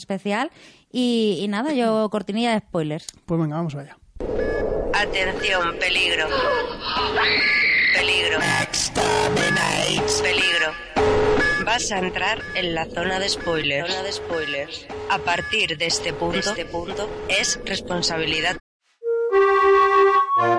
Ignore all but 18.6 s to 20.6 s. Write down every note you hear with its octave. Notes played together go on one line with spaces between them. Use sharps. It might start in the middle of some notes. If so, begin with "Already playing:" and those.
A#4
G4 C#6
A#2 F4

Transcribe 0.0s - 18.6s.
especial. Y, y nada, yo cortinilla de spoilers. Pues venga, vamos allá. Atención, peligro. Peligro. Peligro. Vas a entrar en la zona de spoilers. Zona de spoilers. A partir de este punto, este punto es responsabilidad